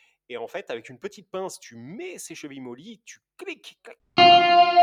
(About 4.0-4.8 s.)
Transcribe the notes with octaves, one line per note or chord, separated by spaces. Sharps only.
F4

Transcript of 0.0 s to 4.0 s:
Et en fait, avec une petite pince, tu mets ces chevilles mollies, tu cliques, clac,